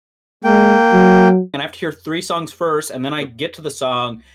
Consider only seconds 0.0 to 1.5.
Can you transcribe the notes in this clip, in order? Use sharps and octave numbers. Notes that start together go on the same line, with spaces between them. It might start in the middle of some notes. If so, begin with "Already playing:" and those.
G#3 A#3 G5
F#3